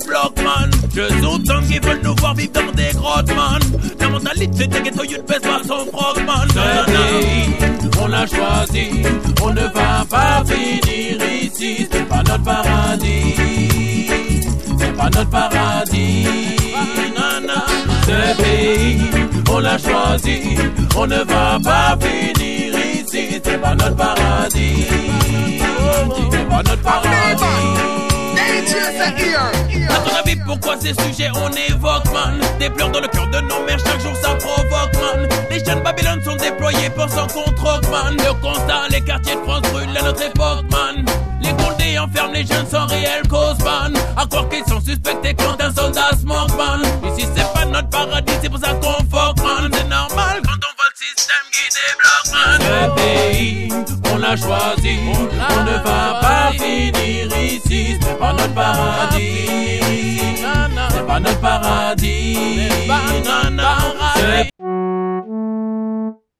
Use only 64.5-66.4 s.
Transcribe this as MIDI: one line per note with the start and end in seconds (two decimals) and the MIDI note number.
64.62 65.18 54
64.62 65.18 66
65.25 66.08 57